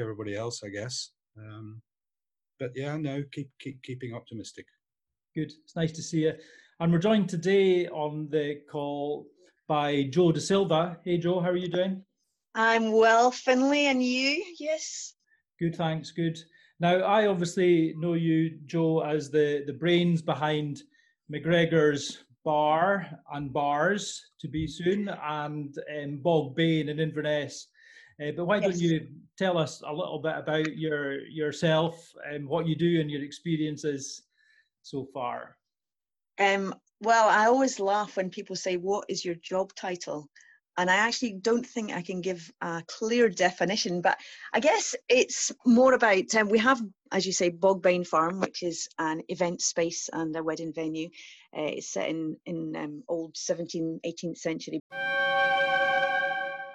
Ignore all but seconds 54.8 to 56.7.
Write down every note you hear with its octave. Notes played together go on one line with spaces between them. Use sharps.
C#5 G5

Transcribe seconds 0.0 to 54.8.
everybody else, I guess. Um, but yeah, no, keep keep keeping optimistic. Good. It's nice to see you. And we're joined today on the call by Joe De Silva. Hey, Joe, how are you doing? I'm well, Finlay, and you? Yes. Good, thanks. Good. Now, I obviously know you, Joe, as the the brains behind McGregor's Bar and Bars to be soon, and um, Bogbain in Inverness. Uh, but why yes. don't you tell us a little bit about your yourself and what you do and your experiences so far? Um, well, I always laugh when people say, "What is your job title?" And I actually don't think I can give a clear definition, but I guess it's more about um, we have, as you say, Bogbain Farm, which is an event space and a wedding venue. Uh, it's set in, in um, old 17th, 18th century